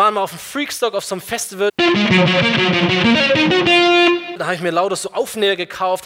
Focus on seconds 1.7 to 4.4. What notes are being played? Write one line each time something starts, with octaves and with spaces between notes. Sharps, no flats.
F4
G#3
F#3
F#3
A#3
F#3
F3
F#3
A#3
D#4
C#4
D#4
F#4
F4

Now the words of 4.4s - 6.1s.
da habe ich mir lauter so Aufnäher gekauft,